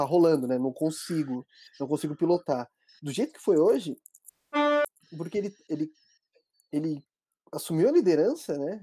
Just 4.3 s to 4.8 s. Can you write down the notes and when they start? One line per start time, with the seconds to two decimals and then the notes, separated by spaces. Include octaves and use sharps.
4.53 D4